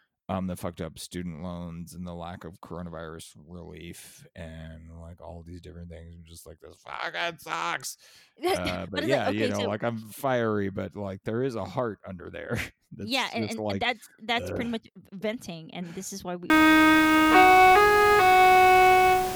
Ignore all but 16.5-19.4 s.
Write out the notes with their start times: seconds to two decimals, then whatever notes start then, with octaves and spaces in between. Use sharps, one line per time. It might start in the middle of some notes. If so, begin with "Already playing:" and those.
Already playing: D#4
17.32 F#4
17.75 G#4
18.19 F#4